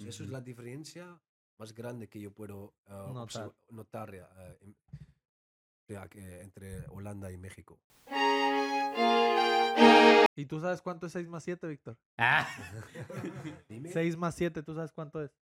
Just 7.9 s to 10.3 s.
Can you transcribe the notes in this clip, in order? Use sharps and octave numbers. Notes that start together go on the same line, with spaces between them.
C#4 G#4 A#5
G#5
A#3 F4 G#4 F5
G5
A#3 D#4 G#4 G5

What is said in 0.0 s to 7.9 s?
Eso es la diferencia más grande que yo puedo ah, Notar. notar ah, en- que entre Holanda y México.